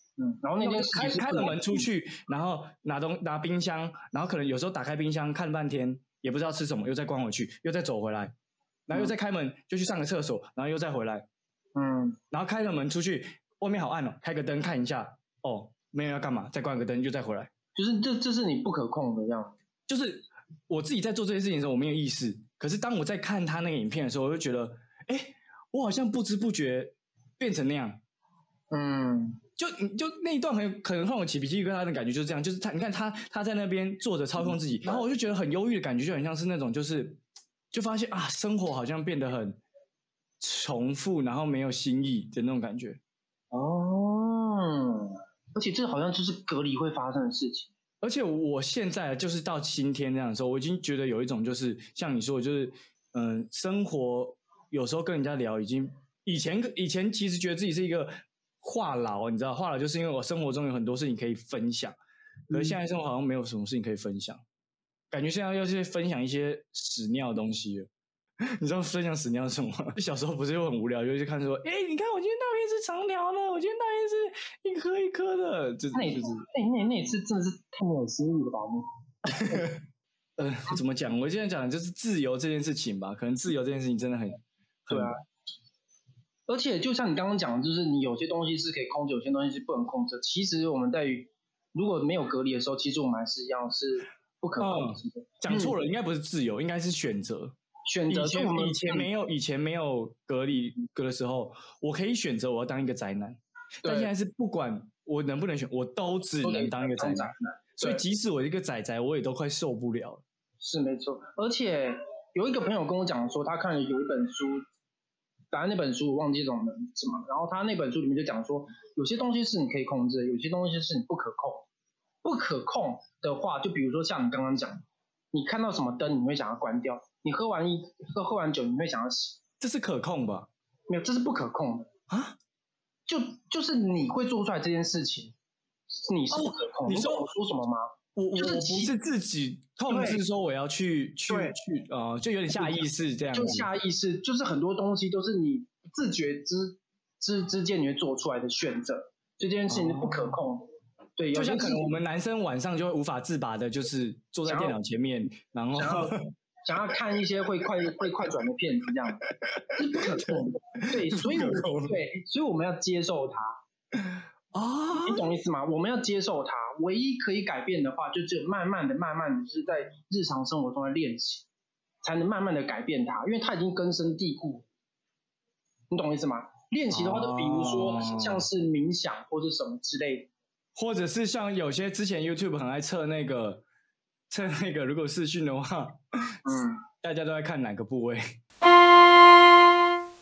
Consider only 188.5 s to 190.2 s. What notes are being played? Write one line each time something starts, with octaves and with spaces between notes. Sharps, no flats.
F4 C6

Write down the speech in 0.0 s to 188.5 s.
嗯，然后那天开开了门出去，然后拿东拿冰箱，然后可能有时候打开冰箱看半天，也不知道吃什么，又再关回去，又再走回来，然后又再开门就去上个厕所，然后又再回来。嗯，然后开了门出去。外面好暗哦，开个灯看一下哦，没有要干嘛，再关个灯就再回来。就是这这是你不可控的样子。就是我自己在做这些事情的时候，我没有意识。可是当我在看他那个影片的时候，我就觉得，哎，我好像不知不觉变成那样。嗯，就就那一段很可能让我起脾气，跟他的感觉就是这样。就是他，你看他他在那边坐着操控自己，然后我就觉得很忧郁的感觉，就很像是那种就是就发现啊，生活好像变得很重复，然后没有新意的那种感觉。哦，而且这好像就是隔离会发生的事情。而且我现在就是到今天这样的时候，我已经觉得有一种就是像你说的，就是嗯，生活有时候跟人家聊，已经以前以前其实觉得自己是一个话痨，你知道，话痨就是因为我生活中有很多事情可以分享，可是现在生活好像没有什么事情可以分享，感觉现在要去分享一些屎尿东西了。你知道分享屎尿是什么吗？小时候不是又很无聊，就去看说，哎，你看我今天大便是长条的，我今天大便是一颗一颗的，就是那次，那那那次真的是太没有新意了吧？呃，怎么讲？我现在讲的就是自由这件事情吧，可能自由这件事情真的很，对啊。而且就像你刚刚讲的，就是你有些东西是可以控制，有些东西是不能控制。其实我们在于如果没有隔离的时候，其实我们还是一样是不可控制的。讲错了，应该不是自由，应该是选择。选择以前以前没有以前没有隔离隔的时候，我可以选择我要当一个宅男，但现在是不管我能不能选，我都只能当一个宅男。所以即使我一个宅宅，我也都快受不了了。是没错，而且有一个朋友跟我讲说，他看了有一本书，反正那本书我忘记什么什么，然后他那本书里面就讲说，有些东西是你可以控制，有些东西是你不可控。不可控的话，就比如说像你刚刚讲，你看到什么灯，你会想要关掉。你喝完一喝喝完酒，你会想要洗，这是可控吧？没有，这是不可控的啊！就就是你会做出来这件事情，你是不可控。你说我说什么吗？我我我不就是其是自己控制说我要去去去呃，就有点下意识这样就。下意识，就是很多东西都是你自觉之之之间你会做出来的选择，这件事情是不可控的。对，就有些可能我们男生晚上就会无法自拔的，就是坐在电脑前面，然后想要 看一些会快会快转的片子，这样是不可控的。对，所以对，所以我们要接受它，啊，你懂意思吗？我们要接受它，唯一可以改变的话，就只有慢慢的、慢慢的，就是在日常生活中的练习，才能慢慢的改变它，因为它已经根深蒂固。你懂意思吗？练习的话，就比如说哦像是冥想或者什么之类的。或者是像有些之前 YouTube 很爱测那个 测那个，如果视讯的话，嗯， 大家都在看哪个部位，